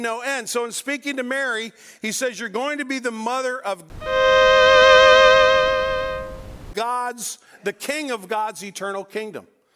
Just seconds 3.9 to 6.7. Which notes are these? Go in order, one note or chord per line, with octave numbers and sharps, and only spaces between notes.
C5 D#5